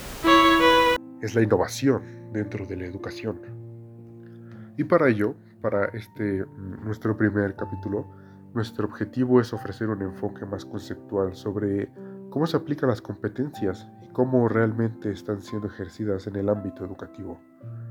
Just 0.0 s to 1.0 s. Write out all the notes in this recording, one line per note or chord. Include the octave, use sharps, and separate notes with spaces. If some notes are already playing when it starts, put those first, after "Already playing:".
E4 C#5
B4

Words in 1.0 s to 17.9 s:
es la innovación dentro de la educación. Y para ello, para este nuestro primer capítulo, nuestro objetivo es ofrecer un enfoque más conceptual sobre cómo se aplican las competencias y cómo realmente están siendo ejercidas en el ámbito educativo.